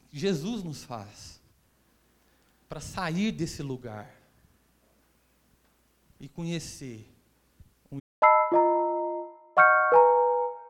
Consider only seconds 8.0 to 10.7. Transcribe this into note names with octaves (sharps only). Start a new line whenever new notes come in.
D#5 A5 B5 E6 C7
F4 D#5 A#5
D#5 F#5 C#6 F6 G6 C#7
B4 G#5 A#5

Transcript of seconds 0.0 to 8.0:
Jesus nos faz para sair desse lugar e conhecer o